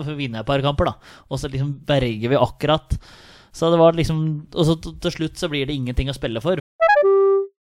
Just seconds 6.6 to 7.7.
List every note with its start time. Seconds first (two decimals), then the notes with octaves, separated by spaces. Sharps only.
6.81 E5
6.89 G#5
6.96 D5
7.03 G4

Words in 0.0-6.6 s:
Vi vinner et par kamper, da. Og så liksom berger vi akkurat. Så det var liksom Og så til slutt så blir det ingenting å spille for.